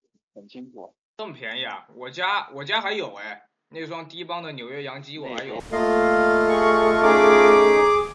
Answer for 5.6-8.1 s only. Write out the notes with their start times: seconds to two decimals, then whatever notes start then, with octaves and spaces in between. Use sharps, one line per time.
5.72 A3 A#3 F4 D#5 F5
6.48 G#4 C#6
7.02 C#4 D#4 G#4 D6